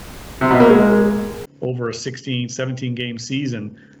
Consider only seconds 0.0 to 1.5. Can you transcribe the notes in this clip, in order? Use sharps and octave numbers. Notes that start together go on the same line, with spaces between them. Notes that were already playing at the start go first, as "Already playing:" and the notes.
C3
B2
A#3
G#3